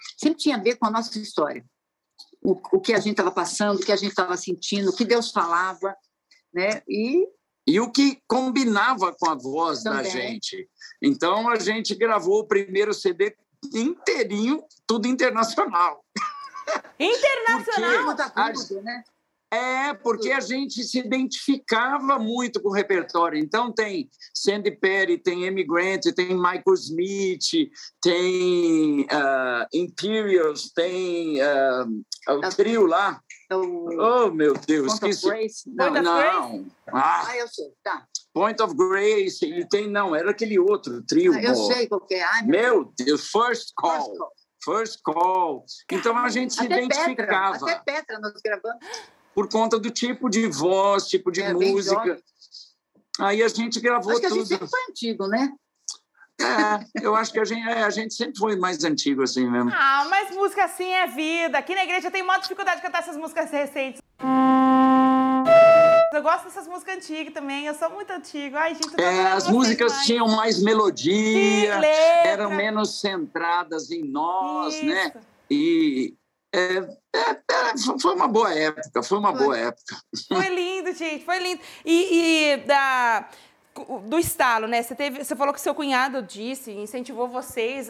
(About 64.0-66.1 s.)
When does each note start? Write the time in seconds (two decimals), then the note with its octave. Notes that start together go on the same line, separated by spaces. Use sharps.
64.24 C4
65.48 E5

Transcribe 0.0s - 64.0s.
Sempre tinha a ver com a nossa história. O, o que a gente estava passando, o que a gente estava sentindo, o que Deus falava, né? E e o que combinava com a voz Também. da gente. Então a gente gravou o primeiro CD inteirinho, tudo internacional. Internacional? Porque a, né? É, porque a gente se identificava muito com o repertório. Então tem Sandy Perry, tem Amy Grant, tem Michael Smith, tem uh, Imperials, tem uh, o trio lá. Oh, meu Deus, esqueci. Não, não. Ah, ah, eu sei, tá. Point of Grace, e tem, não, era aquele outro trio. Ah, eu sei qual é. Ai, meu Deus, First Call. First Call. First call. Então a gente se até identificava. Petra, até Petra nós gravamos por conta do tipo de voz, tipo de é, música. Aí a gente gravou acho que tudo. A gente sempre foi antigo, né? É, eu acho que a gente, é, a gente sempre foi mais antigo assim mesmo. Ah, mas música assim é vida. Aqui na igreja eu tenho maior dificuldade de cantar essas músicas recentes.